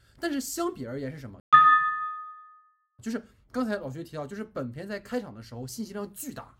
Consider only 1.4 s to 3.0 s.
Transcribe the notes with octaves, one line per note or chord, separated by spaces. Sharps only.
D#6 A6